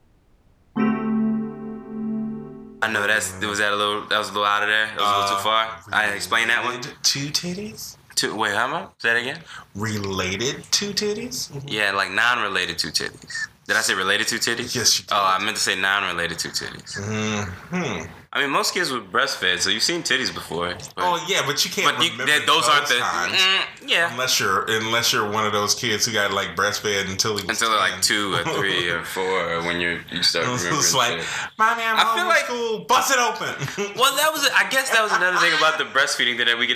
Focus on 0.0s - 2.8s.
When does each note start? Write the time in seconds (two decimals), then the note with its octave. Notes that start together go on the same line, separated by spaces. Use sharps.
0.76 D3 A3 C4 F#4 G4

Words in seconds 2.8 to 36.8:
I know that's wait, wait. was that a little that was a little out of there. That was a little too far. I Uh, explained that one. Two titties? To, wait, how much? Say that again. Related to titties? Yeah, like non-related to titties. Did I say related to titties? Yes, you did. Oh, I meant to say non-related to titties. Hmm. I mean, most kids were breastfed, so you've seen titties before. But, Oh yeah, but you can't but you, that- those aren't the. Mm, yeah. Unless you're unless you're one of those kids who got like breastfed until he Until they're like two or three or four, or when you you start remembering. it's like, mommy, I'm I home feel like- school. Bust it open. Well, that was, I guess that was another thing about the breastfeeding that we get